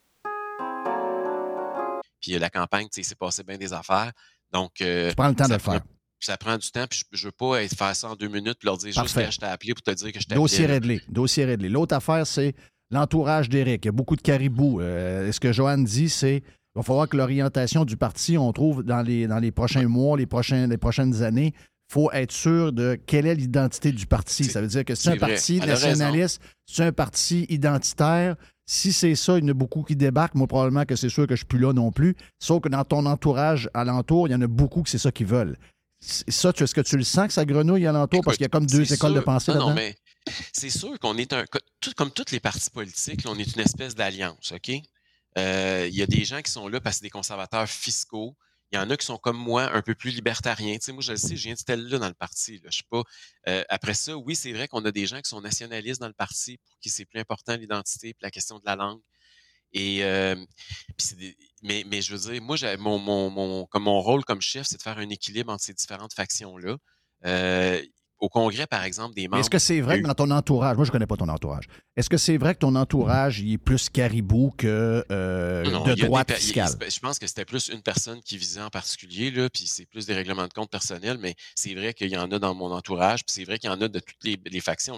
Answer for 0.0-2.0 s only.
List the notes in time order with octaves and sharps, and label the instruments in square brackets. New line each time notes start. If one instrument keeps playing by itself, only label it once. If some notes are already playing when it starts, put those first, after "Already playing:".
[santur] G#4
C4 E4
F#3 A3 A#3 D5
D4
F#4 A#4
C#4 F4 G#4